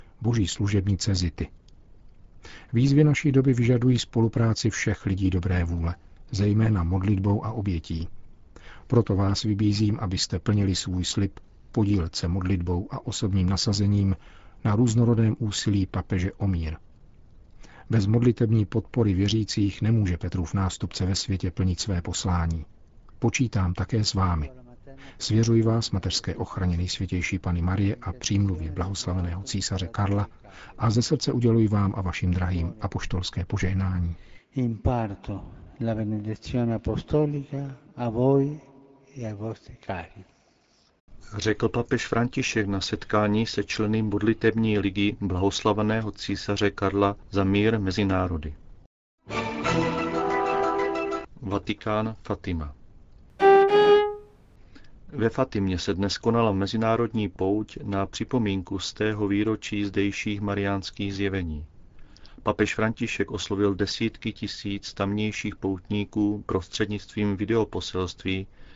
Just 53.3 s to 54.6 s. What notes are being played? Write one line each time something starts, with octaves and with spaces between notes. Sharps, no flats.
G4
G#4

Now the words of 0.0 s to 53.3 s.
boží služebnice Zity. Výzvy naší doby vyžadují spolupráci všech lidí dobré vůle, zejména modlitbou a obětí. Proto vás vybízím, abyste plnili svůj slib, podílet se modlitbou a osobním nasazením na různorodém úsilí papeže o mír. Bez modlitební podpory věřících nemůže Petrův nástupce ve světě plnit své poslání. Počítám také s vámi. Svěřuji vás mateřské ochraně nejsvětější Pany Marie a přímluvě blahoslaveného císaře Karla a ze srdce uděluji vám a vašim drahým apoštolské požehnání. imparto la benedizione apostolica a voi e ai vostri cari. Řekl papež František na setkání se členy modlitební ligy blahoslaveného císaře Karla za mír mezi národy. Vatikán Fatima